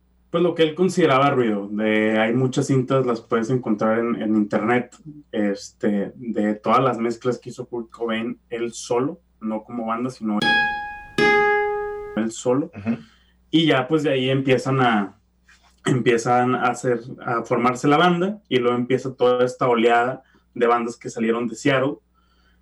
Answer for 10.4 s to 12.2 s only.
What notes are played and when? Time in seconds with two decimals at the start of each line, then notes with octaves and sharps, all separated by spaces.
10.42 G#5
11.18 G#4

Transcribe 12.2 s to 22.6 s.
él solo. Y ya pues de ahí empiezan a, empiezan a hacer, a formarse la banda y luego empieza toda esta oleada de bandas que salieron de Seattle.